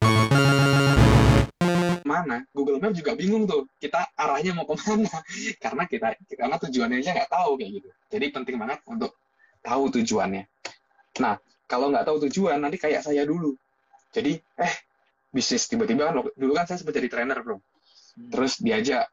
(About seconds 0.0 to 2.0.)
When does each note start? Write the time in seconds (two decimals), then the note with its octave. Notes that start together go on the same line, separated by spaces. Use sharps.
0.02 A2 C#6
0.31 C#3 F6
0.96 B1 A2 C#3
1.61 F3